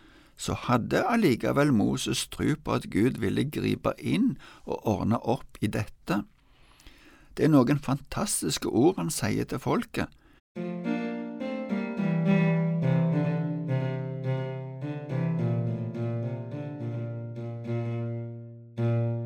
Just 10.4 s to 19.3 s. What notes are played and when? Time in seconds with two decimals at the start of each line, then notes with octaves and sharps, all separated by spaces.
10.56 F3 A3
10.85 A#3 D4
11.41 A3 C4
11.69 G3 A#3
11.97 E3 G3
12.26 E3 G3
12.82 C3 E3
13.12 D3
13.68 C3
14.24 C3
14.82 D3
15.10 C3 E3
15.39 A#2
15.67 A2
15.95 A#2
16.23 C3
16.52 D3
16.80 A#2
17.36 A#2
17.65 A#2
18.78 A#2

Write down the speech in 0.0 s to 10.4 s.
så hadde allikevel Moses tro på at Gud ville gripe inn og ordne opp i dette. Det er noen fantastiske ord han sier til folket.